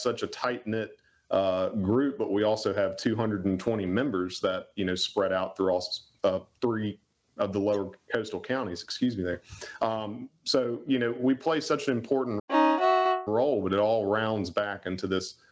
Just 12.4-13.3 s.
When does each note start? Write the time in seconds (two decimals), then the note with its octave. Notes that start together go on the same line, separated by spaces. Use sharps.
12.50 C#4 D#4
12.80 F#4 E5